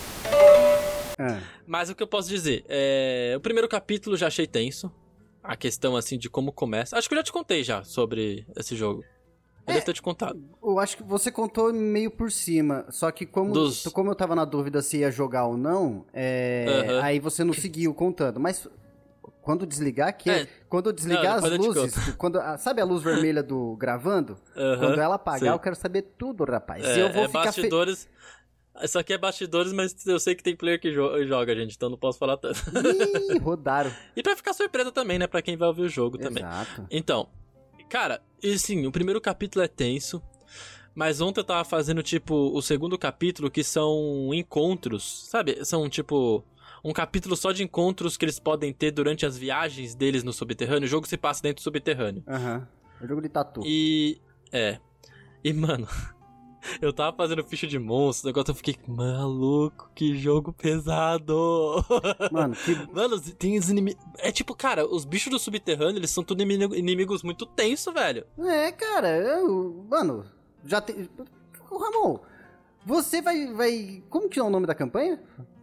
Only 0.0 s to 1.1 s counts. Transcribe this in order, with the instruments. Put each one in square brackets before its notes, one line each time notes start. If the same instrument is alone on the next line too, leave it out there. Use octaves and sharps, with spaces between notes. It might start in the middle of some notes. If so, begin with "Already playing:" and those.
[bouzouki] A3
D4
G#3
F#3
B3